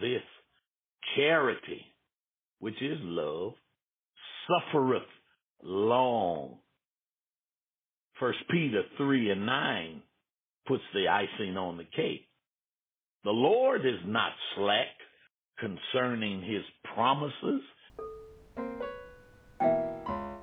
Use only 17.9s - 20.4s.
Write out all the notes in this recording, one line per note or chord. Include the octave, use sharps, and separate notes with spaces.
A4
A#3 C4
B4 C#5
B2 E3 A#3 E5 G5
C#2 B5 C6